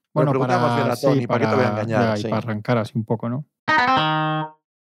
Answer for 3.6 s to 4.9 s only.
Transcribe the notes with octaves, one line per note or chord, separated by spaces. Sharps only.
D#4
B3
C4
D#3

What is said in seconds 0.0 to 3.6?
Bueno, Bueno, pregunta más bien a Tony, ¿para qué te voy a engañar? ya, y Sí. para arrancar así un poco, ¿no?